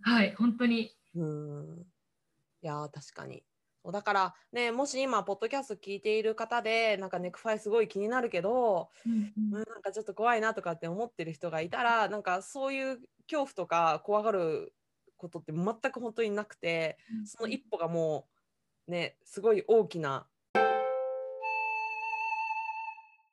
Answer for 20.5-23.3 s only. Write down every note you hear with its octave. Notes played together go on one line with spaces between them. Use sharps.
A4 C5 G5
A5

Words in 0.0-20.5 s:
はい、本当に。うん。いやー確かにそう。だからねもし今ポッドキャスト聞いている方でなんかネクファイすごい気になるけど、うんうん、なんかちょっと怖いなとかって思ってる人がいたらなんかそういう恐怖とか怖がることって全く本当になくてうんその一歩がもうねすごい大きな、